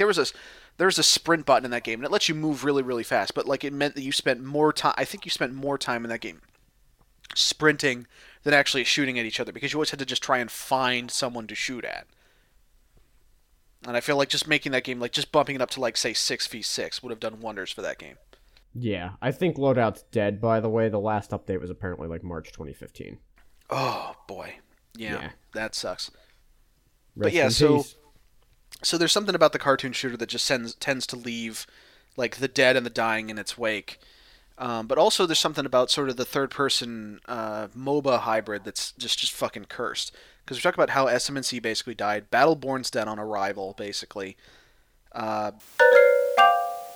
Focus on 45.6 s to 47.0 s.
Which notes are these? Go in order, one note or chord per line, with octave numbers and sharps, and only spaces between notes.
B4 C5 D5 A#5 F#6 A6
B4 C#5 D5 F6 C7
F5 G5 D6 G6 F7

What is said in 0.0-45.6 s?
there was a there was a sprint button in that game, and it lets you move really, really fast. But like it meant that you spent more time. I think you spent more time in that game sprinting than actually shooting at each other because you always had to just try and find someone to shoot at. And I feel like just making that game, like just bumping it up to like say six v six, would have done wonders for that game. Yeah, I think loadout's dead. By the way, the last update was apparently like March 2015. Oh boy, yeah, Yeah. that sucks. Rest yeah, so- peace. So there's something about the cartoon shooter that just sends, tends to leave like the dead and the dying in its wake. Um, but also there's something about sort of the third person uh, MOBA hybrid that's just just fucking cursed. Because we talk about how SMNC basically died, Battleborn's dead on arrival basically. Uh,